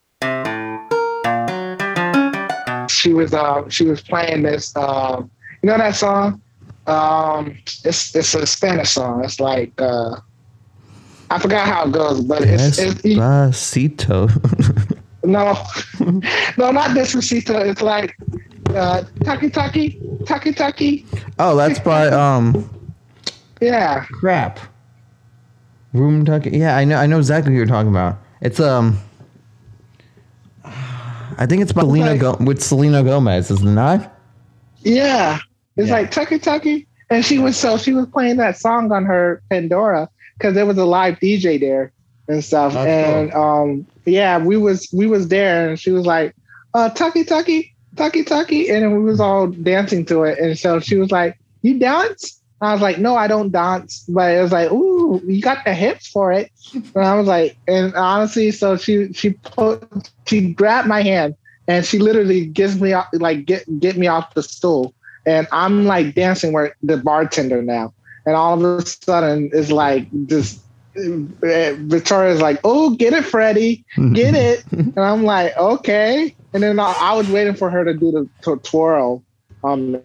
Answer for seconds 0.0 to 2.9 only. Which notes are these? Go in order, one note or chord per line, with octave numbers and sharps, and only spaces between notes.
C3
A2
A#4
A#2
F#3
G3
F3
C#4
G3
F#5
B2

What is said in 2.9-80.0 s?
she was uh, she was playing this. Um, you know that song? Um, it's it's a Spanish song. It's like uh, I forgot how it goes, but it's, it's Despacito. no, no, not this Despacito. It's like uh, Taki Taki, Taki Taki. oh, that's by um Yeah, crap. Room Tuck. Yeah, I know. I know exactly who you're talking about. It's um. I think it's by Selena like- Go- with Selena Gomez, isn't it not? yeah. It's Yeah. like Taki Taki, and she was so she was playing that song on her Pandora because there was a live DJ there and stuff. That's and um, yeah, we was we was there, and she was like, uh, Taki Taki, Taki Taki, and we was all dancing to it. And so she was like, "You dance?" I was like, "No, I don't dance," but it was like, "Ooh, you got the hips for it." And I was like, and honestly, so she she put she grabbed my hand and she literally gives me off like get get me off the stool, and I'm like dancing where the bartender now, and all of a sudden it's like this. uh, Victoria's like, "Oh, get it, Freddie, get it," and I'm like, "Okay." And then I, I was waiting for her to do the to twirl on